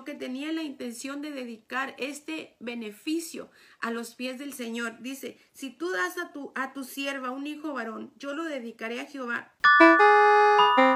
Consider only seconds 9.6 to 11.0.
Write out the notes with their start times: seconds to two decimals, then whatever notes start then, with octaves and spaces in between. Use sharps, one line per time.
9.64 D6 F#6 A6
9.80 E4
10.00 G#4
10.59 B5 D#6
10.78 C4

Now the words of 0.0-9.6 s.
que tenía la intención de dedicar este beneficio a los pies del Señor. Dice, si tú das a tu, a tu sierva un hijo varón, yo lo dedicaré a Jehová